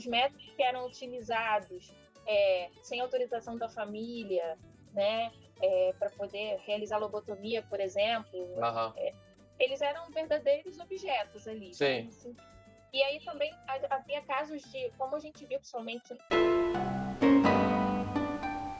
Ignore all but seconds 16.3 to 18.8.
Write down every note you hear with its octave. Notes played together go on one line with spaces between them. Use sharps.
F4 A4 B4 E5
C2 F#5
A2 C#4 A#4 C5
G2 A3 B3 D#5 B5
D4
G5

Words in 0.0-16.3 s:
os métodos que eram utilizados é, sem autorização da família, né? É, para poder realizar lobotomia, por exemplo, uhum. Eles eram verdadeiros objetos ali. Né? Sim. Né? Assim, e aí também havia casos de, como a gente viu principalmente